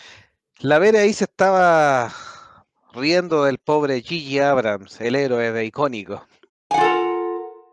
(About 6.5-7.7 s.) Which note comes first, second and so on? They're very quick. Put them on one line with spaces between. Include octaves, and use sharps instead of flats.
G#5 F#5 F4 A4 A#4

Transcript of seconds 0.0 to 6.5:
La Vera ahí se estaba riendo del pobre Gigi Abrams, el héroe de icónico,